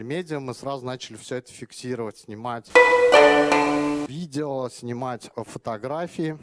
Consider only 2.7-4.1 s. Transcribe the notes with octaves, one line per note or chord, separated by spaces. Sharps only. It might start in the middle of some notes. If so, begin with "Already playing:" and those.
B4
D3 A4 D5 F#5
D3